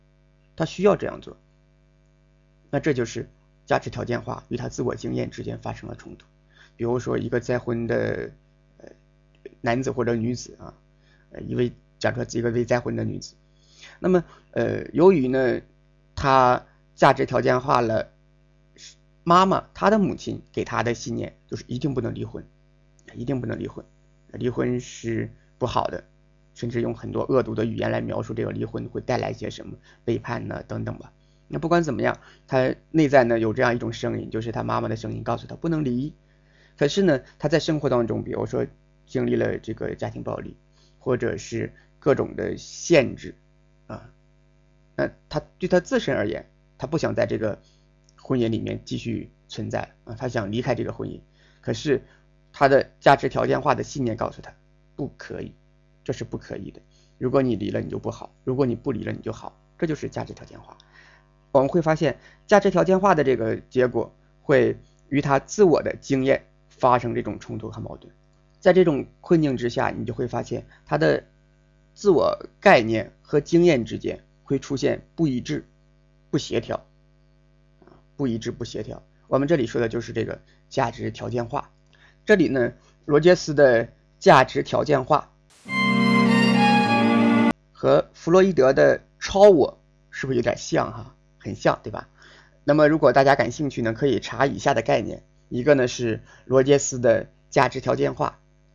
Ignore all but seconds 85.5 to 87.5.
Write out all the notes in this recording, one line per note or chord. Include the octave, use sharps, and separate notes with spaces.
C3 G3 A#3 C6
C6
A#5
G#5
A#2 G#3 D4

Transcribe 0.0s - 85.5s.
他需要这样做，那这就是价值条件化与他自我经验之间发生了冲突，比如说一个再婚的呃男子或者女子啊。呃，一位假设一个未再婚的女子，那么呃，由于呢，她价值条件化了，妈妈她的母亲给她的信念就是一定不能离婚，一定不能离婚，离婚是不好的，甚至用很多恶毒的语言来描述这个离婚会带来些什么背叛呢等等吧。那不管怎么样，他内在呢有这样一种声音，就是他妈妈的声音告诉他不能离，可是呢，他在生活当中，比如说经历了这个家庭暴力。或者是各种的限制啊，那他对他自身而言，他不想在这个婚姻里面继续存在啊，他想离开这个婚姻。可是他的价值条件化的信念告诉他，不可以，这是不可以的。如果你离了，你就不好；如果你不离了，你就好。这就是价值条件化。我们会发现，价值条件化的这个结果会与他自我的经验发生这种冲突和矛盾。在这种困境之下，你就会发现他的自我概念和经验之间会出现不一致、不协调啊，不一致、不协调。我们这里说的就是这个价值条件化。这里呢，罗杰斯的价值条件化